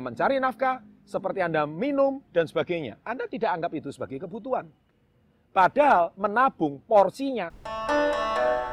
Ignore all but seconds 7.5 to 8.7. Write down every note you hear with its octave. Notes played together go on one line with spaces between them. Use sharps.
A3
E3 D4
A3
B2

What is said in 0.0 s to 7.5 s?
mencari nafkah, seperti Anda minum, dan sebagainya. Anda tidak anggap itu sebagai kebutuhan. Padahal menabung porsinya